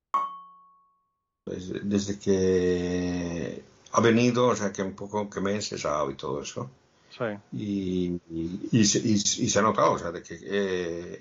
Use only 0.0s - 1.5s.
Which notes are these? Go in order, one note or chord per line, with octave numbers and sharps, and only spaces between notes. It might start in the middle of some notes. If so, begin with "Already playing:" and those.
C#6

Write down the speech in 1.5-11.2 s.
Desde, desde que ha venido, o sea, que un poco que me he cesado y todo eso. Sí, Y, y, y se, y- y se ha notado, o sea, de que he,